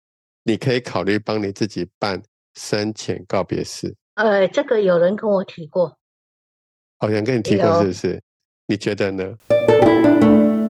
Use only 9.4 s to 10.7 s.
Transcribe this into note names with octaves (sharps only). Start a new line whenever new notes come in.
D5
A4
G4
E4
D4
A3